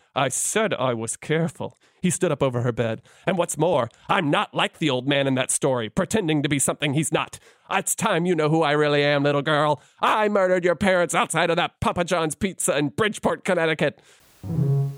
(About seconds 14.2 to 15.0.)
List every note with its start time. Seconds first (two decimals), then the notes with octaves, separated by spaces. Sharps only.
14.43 F#2
14.49 E3
14.55 C3
14.61 C#3